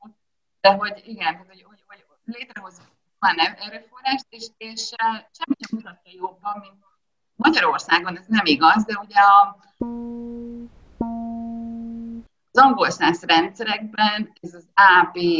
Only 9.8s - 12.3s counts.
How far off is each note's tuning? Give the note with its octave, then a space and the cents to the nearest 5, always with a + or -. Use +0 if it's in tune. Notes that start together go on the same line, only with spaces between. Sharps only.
A#3 +25
A#3 -20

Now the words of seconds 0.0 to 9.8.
de hogy igen, hogy, hogy, hogy létrehozunk humán erőforrást, és, és semmi sem mutatja jobban, mint Magyarországon ez nem igaz, de ugye a,